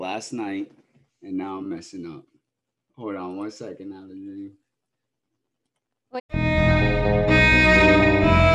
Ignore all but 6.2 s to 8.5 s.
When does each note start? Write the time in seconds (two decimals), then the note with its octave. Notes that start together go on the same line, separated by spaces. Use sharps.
6.34 E1 D#4
6.58 E1
6.82 G#2
7.05 G#2
7.28 B1 D#4
7.52 B1
7.76 G2
7.99 G2
8.23 F1 E4